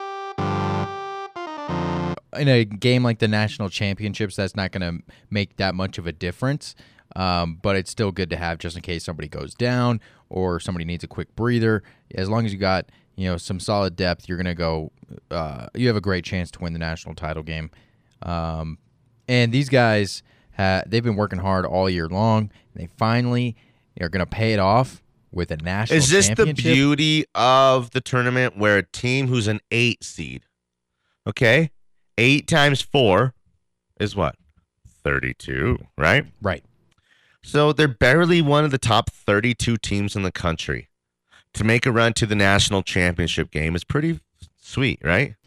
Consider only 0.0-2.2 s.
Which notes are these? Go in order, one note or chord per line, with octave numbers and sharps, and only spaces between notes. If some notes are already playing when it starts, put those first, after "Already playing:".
Already playing: G4
G2 D3 F3 G4
F4
D#4
D4
F2 D3 F3 D#4